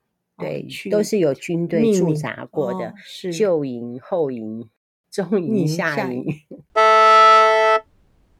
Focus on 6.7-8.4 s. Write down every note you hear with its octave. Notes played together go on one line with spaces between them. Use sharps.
A4 E5